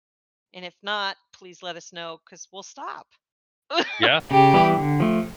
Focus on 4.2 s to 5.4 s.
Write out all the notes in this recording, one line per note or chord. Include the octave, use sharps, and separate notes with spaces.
C#3 G4
E3 G3 B3 E4
D3
F3 A3